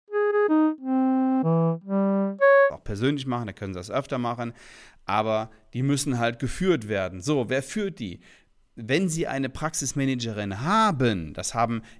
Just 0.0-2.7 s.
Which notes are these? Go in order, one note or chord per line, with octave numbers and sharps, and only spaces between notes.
G#4
G#4
D#4
C4
E3
G3
C#5